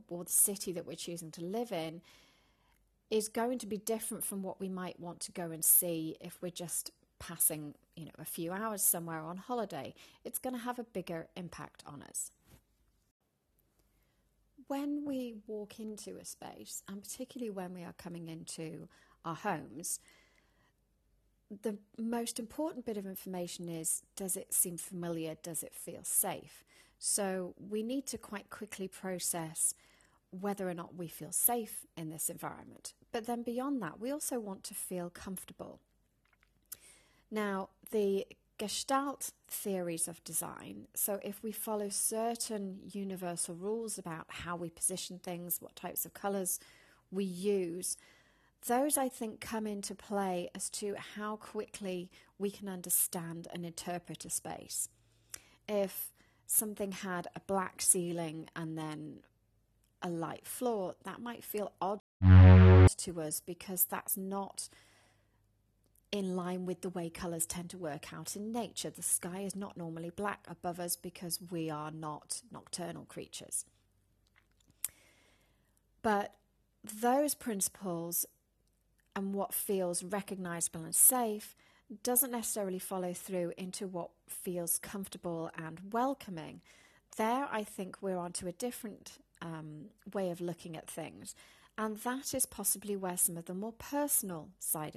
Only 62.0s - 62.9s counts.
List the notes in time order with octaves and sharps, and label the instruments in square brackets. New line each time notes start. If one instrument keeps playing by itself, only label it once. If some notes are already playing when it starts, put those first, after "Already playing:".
[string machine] F#2